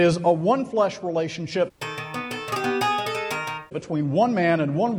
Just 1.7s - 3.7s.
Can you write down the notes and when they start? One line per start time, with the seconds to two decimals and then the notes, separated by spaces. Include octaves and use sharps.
1.81 D#3 A4
1.98 D#3
2.14 B3
2.31 D#3 A4
2.48 D#3 G#4
2.56 G4
2.64 B3
2.81 B3 G#4
2.98 G#3
3.06 A4
3.15 G#3
3.31 D#3 A#4
3.47 D#3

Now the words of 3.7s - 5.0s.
between one man and one